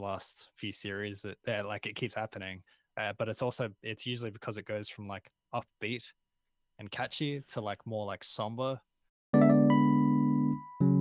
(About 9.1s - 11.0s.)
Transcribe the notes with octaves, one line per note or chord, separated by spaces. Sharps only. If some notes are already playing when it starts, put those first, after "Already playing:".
D3 G#3 B3 D4 D5
E5
D5
B5
C#3 F#3 C#4